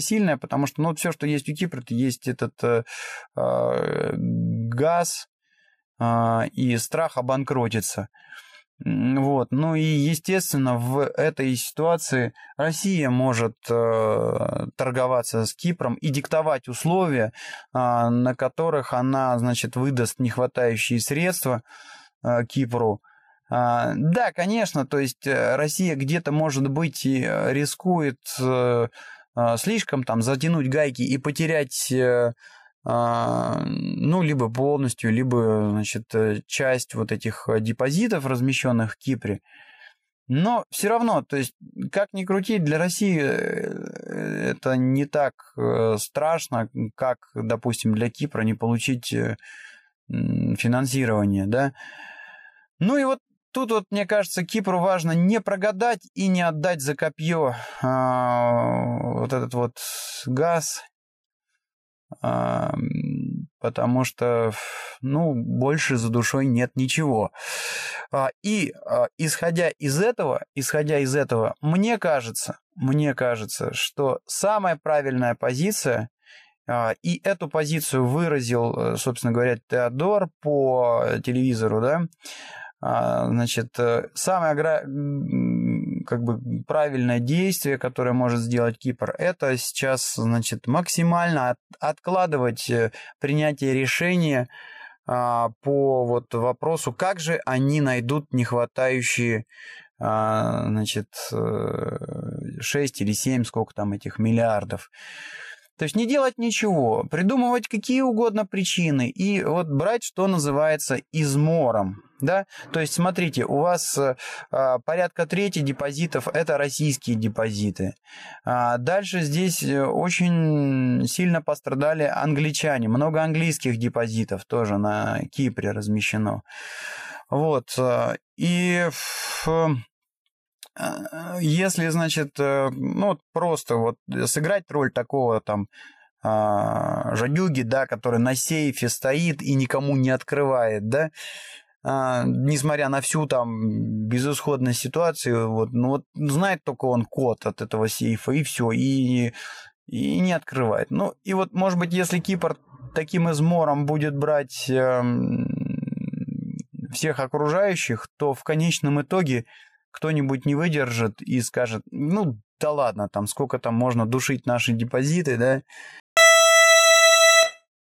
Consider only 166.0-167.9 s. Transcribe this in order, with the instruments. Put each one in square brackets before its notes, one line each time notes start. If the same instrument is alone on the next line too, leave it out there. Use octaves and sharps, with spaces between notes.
[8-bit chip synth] E5 B6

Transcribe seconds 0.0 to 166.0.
сильная, потому что ну, все, что есть у Кипра, это есть этот э, э, газ э, и страх обанкротиться. Вот. Ну и, естественно, в этой ситуации Россия может э, торговаться с Кипром и диктовать условия, э, на которых она, значит, выдаст нехватающие средства э, Кипру. А, да, конечно, то есть э, Россия где-то, может быть, э, рискует э, слишком там затянуть гайки и потерять ну, либо полностью, либо, значит, часть вот этих депозитов, размещенных в Кипре. Но все равно, то есть, как ни крути, для России это не так страшно, как, допустим, для Кипра не получить финансирование, да. Ну и вот тут вот, мне кажется, Кипру важно не прогадать и не отдать за копье а, вот этот вот газ, а, потому что, ну, больше за душой нет ничего. А, и а, исходя из этого, исходя из этого, мне кажется, мне кажется, что самая правильная позиция а, и эту позицию выразил, э, собственно говоря, Теодор по телевизору, да, значит, э, самое как бы правильное действие, которое может сделать Кипр, это сейчас, значит, максимально откладывать э, принятие решения а, по вот вопросу, как же они найдут нехватающие, значит, 6 или 7, сколько там этих миллиардов. То есть не делать ничего, придумывать какие угодно причины и вот брать, что называется, измором. Да? То есть, смотрите, у вас э, порядка трети депозитов– это российские депозиты. А дальше здесь э, очень сильно пострадали англичане. Много английских депозитов тоже на Кипре размещено. Вот. Э, и если, значит, ну, просто вот сыграть роль такого там а, жадюги, да, который на сейфе стоит и никому не открывает, да, а, несмотря на всю там безысходность ситуации, вот, ну вот знает только он код от этого сейфа и все, и, и не открывает. Ну и вот, может быть, если Кипр таким измором будет брать э, всех окружающих, то в конечном итоге кто-нибудь не выдержит и скажет, ну, да ладно, там сколько там можно душить наши депозиты, да,